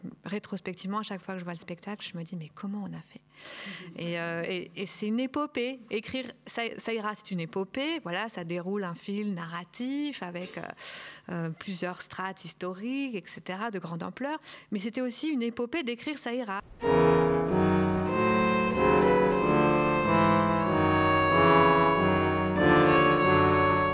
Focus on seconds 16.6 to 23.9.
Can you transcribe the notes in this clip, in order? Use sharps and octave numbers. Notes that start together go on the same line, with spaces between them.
E2 C#3 E3 A#4
F#2 D#3 F#3
A2 F#3 C5
D#2 C#3 F#3 C5
B4
D2 D3 F3 C5
G#2 E3
F#2 D#3 F#3 C#5
F2 C#3 E3
F#2 D#3 F#3
D#2 D3 F3 D5
C#5
F#2 D3 F#3 C#5
C#5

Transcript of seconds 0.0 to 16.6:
rétrospectivement à chaque fois que je vois le spectacle, je me dis mais comment on a fait? Euh, et, c'est une épopée. Écrire ça, ira, c'est une épopée. Voilà, ça déroule un fil narratif avec euh, euh, plusieurs strates historiques, etc., de grande ampleur. Mais c'était aussi une épopée d'écrire ça ira.